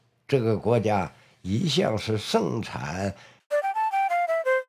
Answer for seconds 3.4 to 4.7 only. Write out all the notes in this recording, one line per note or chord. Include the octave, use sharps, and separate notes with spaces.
D5
G5
A5
G5
F5
E5
C5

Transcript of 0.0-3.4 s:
这个国家一向是盛产